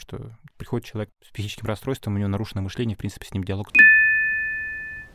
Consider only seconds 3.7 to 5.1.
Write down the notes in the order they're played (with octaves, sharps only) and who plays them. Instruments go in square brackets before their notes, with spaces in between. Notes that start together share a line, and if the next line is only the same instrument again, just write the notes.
[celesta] A6 D#7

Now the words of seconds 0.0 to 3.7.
что приходит человек с психическим расстройством, у него нарушено мышление, в принципе, с ним диалог